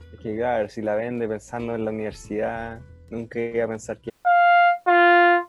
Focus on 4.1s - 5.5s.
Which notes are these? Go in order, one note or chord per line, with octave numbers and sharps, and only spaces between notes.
F5
F4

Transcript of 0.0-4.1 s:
Es que claro, si la vende pensando en la universidad, nunca iba a pensar que